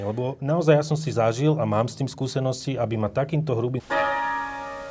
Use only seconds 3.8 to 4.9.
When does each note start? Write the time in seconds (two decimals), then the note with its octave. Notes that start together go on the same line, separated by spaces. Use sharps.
3.90 C#4 A#4 D5 D#5